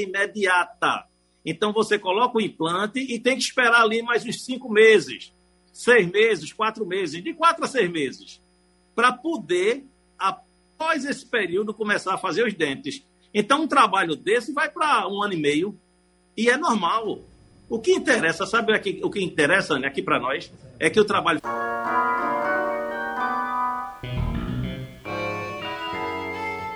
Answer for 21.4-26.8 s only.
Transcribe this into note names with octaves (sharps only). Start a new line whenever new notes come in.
A#2 A#4 C#5 C#6
B3 E4 A#4
D3 A#3 F4
D#4 F#4
G5
B3 D6
B2
D#1
A#1
B1
C3
G#2 F3 F#4 D5 D7
E4 G#4 D#5 F#5 F7
F#2 A5 C7
A4